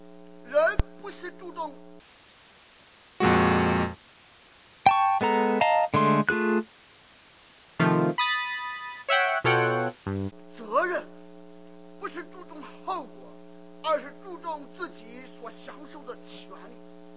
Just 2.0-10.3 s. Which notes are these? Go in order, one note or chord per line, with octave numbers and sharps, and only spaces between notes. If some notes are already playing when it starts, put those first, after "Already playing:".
F2 A#2 G#3 F#4
G5 A5 C#6
G#3 B3 A4 A#5
D#5 F5 A5 A#5
D3 G#3 A3 C6
A3 F4 G#4 F#6
C3 D#3 F3 A3 F4
B5 D#6 A6
C#5 E5 F#5 G5
B2 F4 A4 C#5 F#5 G5
G2